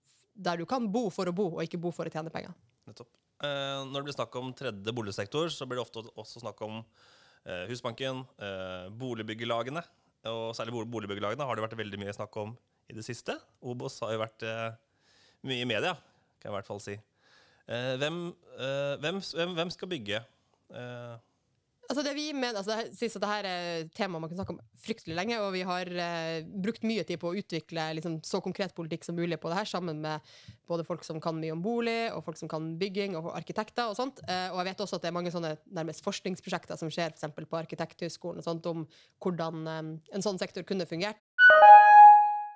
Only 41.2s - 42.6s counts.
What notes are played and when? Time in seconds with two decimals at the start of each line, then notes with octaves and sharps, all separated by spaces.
41.38 F#6
41.50 D#5
41.62 G#5